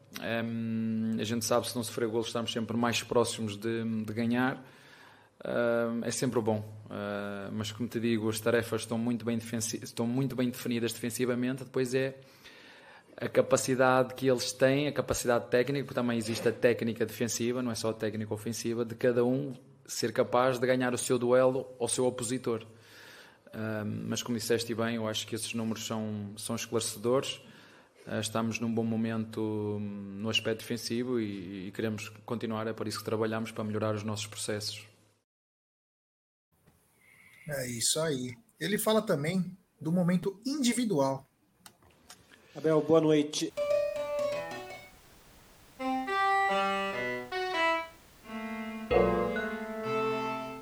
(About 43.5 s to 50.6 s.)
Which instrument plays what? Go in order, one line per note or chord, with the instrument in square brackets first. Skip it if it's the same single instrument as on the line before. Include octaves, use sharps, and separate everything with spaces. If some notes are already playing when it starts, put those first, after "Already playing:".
[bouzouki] D5
D#5
D4
C#5
E3
F#4
F#5
[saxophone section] C4
G4
G3
B2
F#4
E4
[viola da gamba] A3 A#3
[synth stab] B1 F#3 [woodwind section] A#2 [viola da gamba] G#3 A#3 [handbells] A4 B4
[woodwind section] A3 [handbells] F#6
[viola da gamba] C3 A4